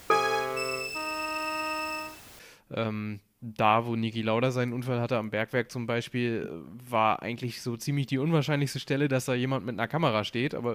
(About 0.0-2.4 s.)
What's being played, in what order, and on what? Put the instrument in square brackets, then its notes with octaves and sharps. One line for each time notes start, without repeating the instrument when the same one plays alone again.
[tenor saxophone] C3 [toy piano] A4 [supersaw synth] G#5
[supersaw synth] E7
[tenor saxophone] D#4